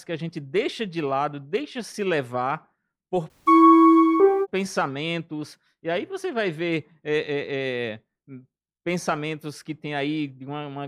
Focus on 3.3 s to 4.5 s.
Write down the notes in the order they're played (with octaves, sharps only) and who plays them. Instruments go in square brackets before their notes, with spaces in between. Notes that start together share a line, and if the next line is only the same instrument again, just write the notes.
[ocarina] E4 [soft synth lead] C#6
[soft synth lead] G4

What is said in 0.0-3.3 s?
que a gente deixa de lado, deixa se levar por